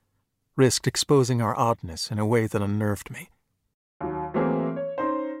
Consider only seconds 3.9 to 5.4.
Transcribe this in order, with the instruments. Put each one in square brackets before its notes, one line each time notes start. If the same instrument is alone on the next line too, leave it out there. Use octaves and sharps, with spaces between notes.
[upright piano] D#2 F#3
E3 F#3 A3 A#3 C4 G#4
C#5
C#4 D#4 C5